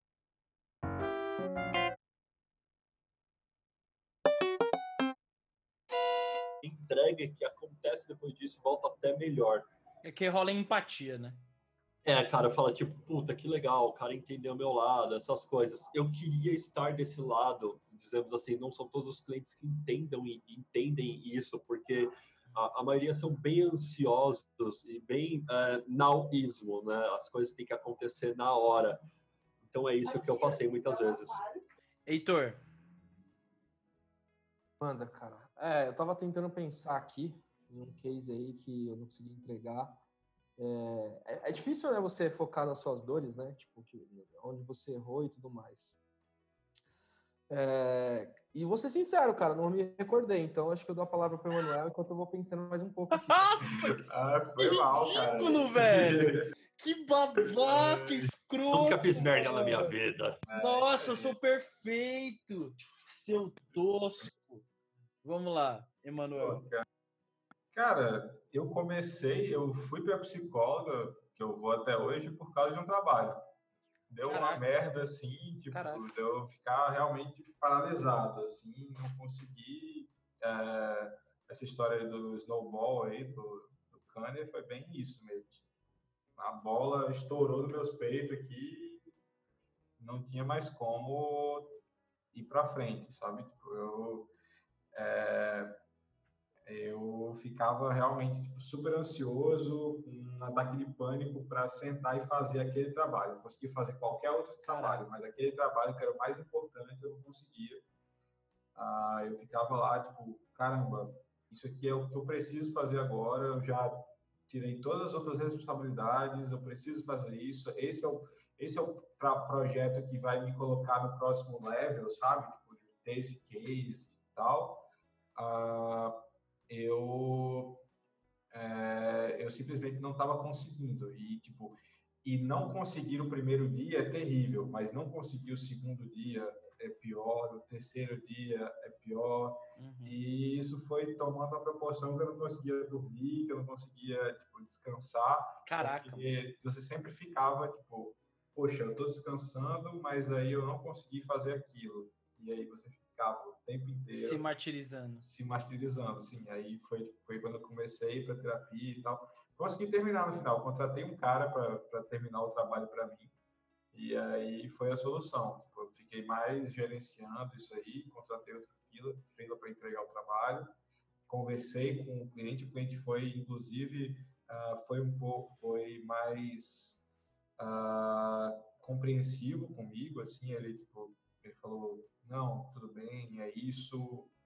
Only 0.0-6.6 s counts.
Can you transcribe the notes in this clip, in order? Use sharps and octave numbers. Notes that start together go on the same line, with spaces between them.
F#1
E4 G4
F#3 C#4
A#1 F5
F4 C5 C#5 F#5 B6
D5
F#4
A#4
F#5
C4
B4 F5